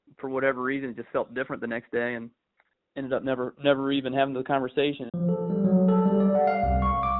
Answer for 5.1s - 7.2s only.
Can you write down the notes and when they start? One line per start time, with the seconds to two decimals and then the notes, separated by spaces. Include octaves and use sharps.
5.14 F3
5.29 A4
5.50 G3
5.65 F#3
5.88 A4
6.06 G3
6.20 D5
6.35 F#5
6.47 F5
6.63 C2
6.82 C#6
7.03 D6